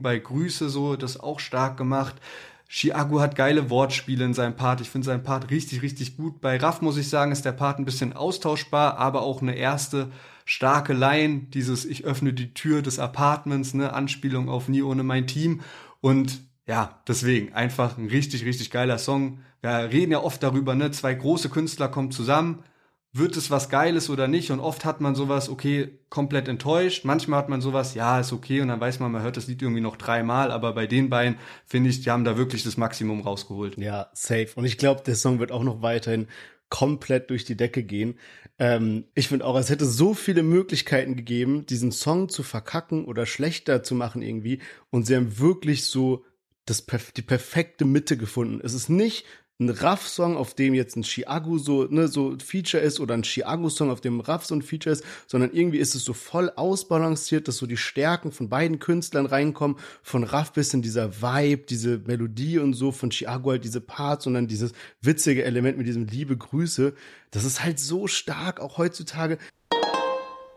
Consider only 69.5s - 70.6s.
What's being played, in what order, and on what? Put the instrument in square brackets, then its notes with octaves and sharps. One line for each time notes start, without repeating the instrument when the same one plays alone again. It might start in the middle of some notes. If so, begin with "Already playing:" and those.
[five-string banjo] A#4
G#5
C5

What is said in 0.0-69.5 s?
bei Grüße so, das auch stark gemacht. Chiago hat geile Wortspiele in seinem Part. Ich finde seinen Part richtig, richtig gut. Bei Raff muss ich sagen, ist der Part ein bisschen austauschbar, aber auch eine erste starke Line, dieses Ich öffne die Tür des Apartments, ne, Anspielung auf Nie ohne mein Team. Und ja, deswegen einfach ein richtig, richtig geiler Song. Wir reden ja oft darüber, ne, zwei große Künstler kommen zusammen. Wird es was Geiles oder nicht? Und oft hat man sowas, okay, komplett enttäuscht. Manchmal hat man sowas, ja, ist okay. Und dann weiß man, man hört das Lied irgendwie noch dreimal. Aber bei den beiden finde ich, die haben da wirklich das Maximum rausgeholt. Ja, safe. Und ich glaube, der Song wird auch noch weiterhin komplett durch die Decke gehen. Ähm, ich finde auch, es hätte so viele Möglichkeiten gegeben, diesen Song zu verkacken oder schlechter zu machen irgendwie. Und sie haben wirklich so das, die perfekte Mitte gefunden. Es ist nicht ein Raff-Song, auf dem jetzt ein Chiago so, ne, so Feature ist oder ein Chiago-Song, auf dem Raff so ein Feature ist, sondern irgendwie ist es so voll ausbalanciert, dass so die Stärken von beiden Künstlern reinkommen, von Raff bis in dieser Vibe, diese Melodie und so, von Chiago halt diese Parts und dann dieses witzige Element mit diesem Liebe Grüße. Das ist halt so stark, auch heutzutage.